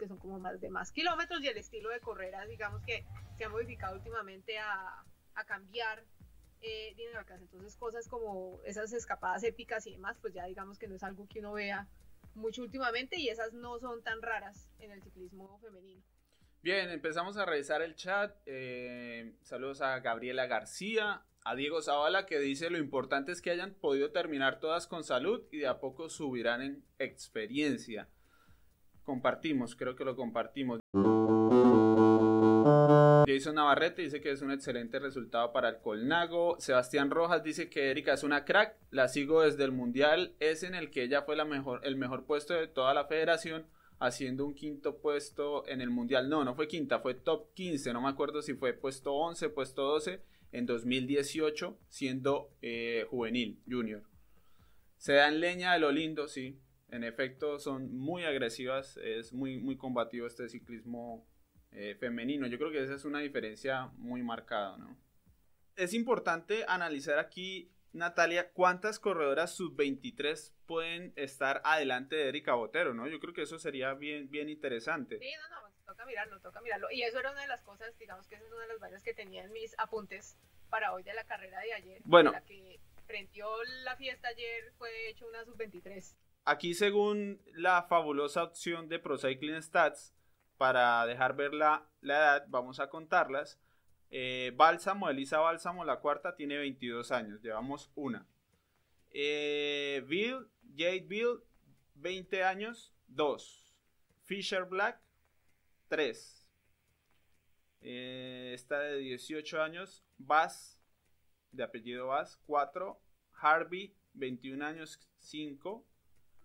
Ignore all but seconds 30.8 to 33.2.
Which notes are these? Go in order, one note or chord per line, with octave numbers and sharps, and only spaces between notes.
G2
A2
A2
B2
B2
A2
A2
A2
A2
D3
D3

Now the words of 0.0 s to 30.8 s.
que son como más de más kilómetros, y el estilo de correras, digamos que se ha modificado últimamente a, a cambiar eh, dinámicas. Entonces, cosas como esas escapadas épicas y demás, pues ya digamos que no es algo que uno vea mucho últimamente, y esas no son tan raras en el ciclismo femenino. Bien, empezamos a revisar el chat. Eh, saludos a Gabriela García, a Diego Zavala que dice lo importante es que hayan podido terminar todas con salud y de a poco subirán en experiencia. Compartimos, creo que lo compartimos.